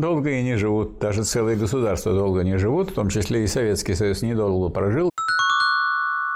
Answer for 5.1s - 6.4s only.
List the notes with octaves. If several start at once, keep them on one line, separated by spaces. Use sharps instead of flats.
E6
F#6
C#6
D6
F#6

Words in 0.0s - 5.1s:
долго и не живут. Даже целые государства долго не живут, в том числе и Советский Союз недолго прожил